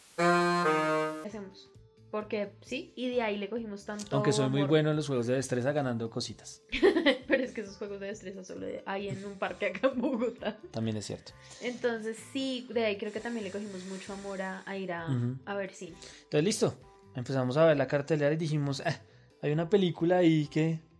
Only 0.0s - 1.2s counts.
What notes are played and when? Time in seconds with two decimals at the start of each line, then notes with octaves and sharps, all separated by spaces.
0.19 F3
0.65 D#3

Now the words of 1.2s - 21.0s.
hacemos? Porque sí, y de ahí le cogimos tanto. Aunque soy muy amor. bueno en los juegos de destreza ganando cositas. Pero es que esos juegos de destreza solo hay en un parque acá en Bogotá. También es cierto. Entonces, sí, de ahí creo que también le cogimos mucho amor a, a ir a, ver cine. Entonces, listo. Empezamos a ver la cartelera y dijimos, "Ah, hay una película ahí que